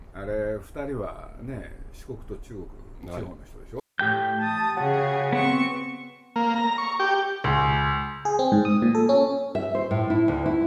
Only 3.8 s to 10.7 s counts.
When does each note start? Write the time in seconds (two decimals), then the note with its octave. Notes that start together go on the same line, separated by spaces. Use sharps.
3.99 A2 G4 G5 G6
4.40 A5 D#6
4.77 C#3 F#4 G#4
5.33 B3 C4 C#6
6.36 A#3
6.56 A#5
6.78 C#6
7.00 G4
7.44 C#2
8.25 G#4
8.39 C4
8.52 G#2
8.65 D#6
8.82 A#2
8.95 A4
9.09 C#4
9.55 E5
9.75 C5
9.91 A2
10.10 E4
10.28 D2
10.46 E4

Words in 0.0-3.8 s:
あれ2人はね四国と中国 地方の人でしょ？